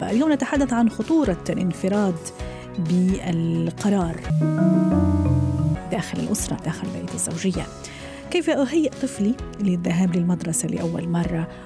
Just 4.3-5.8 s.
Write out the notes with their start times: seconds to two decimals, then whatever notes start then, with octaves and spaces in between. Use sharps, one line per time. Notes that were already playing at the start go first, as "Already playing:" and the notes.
Already playing: D#3
4.41 D#4
4.58 F#3 E4
4.74 D#4
4.91 F2 D4
5.25 C3
5.59 D#3